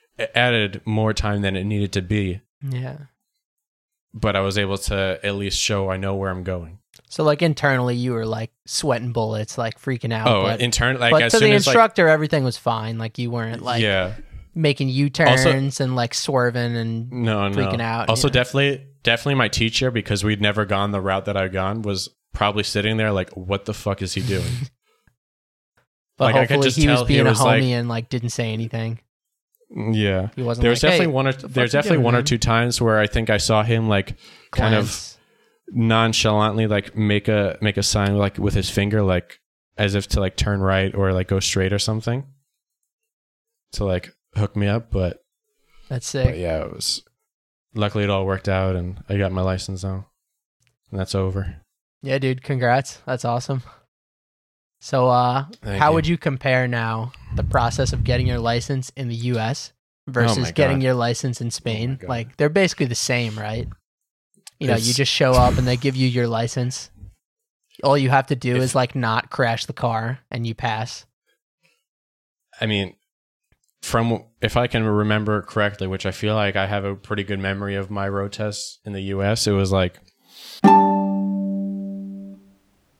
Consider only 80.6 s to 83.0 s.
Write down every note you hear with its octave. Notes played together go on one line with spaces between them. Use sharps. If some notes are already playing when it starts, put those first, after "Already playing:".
G3 D4 A5